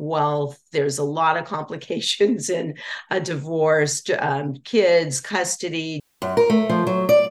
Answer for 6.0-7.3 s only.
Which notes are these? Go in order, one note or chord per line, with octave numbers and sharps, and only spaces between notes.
F#2
A#4
A3
F3
F#3
D5